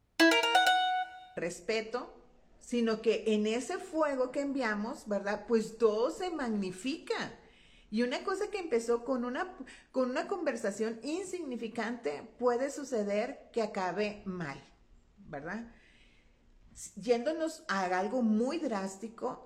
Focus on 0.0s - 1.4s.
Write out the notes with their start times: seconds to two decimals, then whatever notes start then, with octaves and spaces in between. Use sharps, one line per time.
0.20 E4
0.31 A#4
0.43 A#4
0.55 F#5
0.67 F#5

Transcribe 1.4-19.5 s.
respeto, sino que en ese fuego que enviamos, ¿verdad? Pues todo se magnifica. Y una cosa que empezó con una, con una conversación insignificante puede suceder que acabe mal, ¿verdad? Yéndonos a algo muy drástico,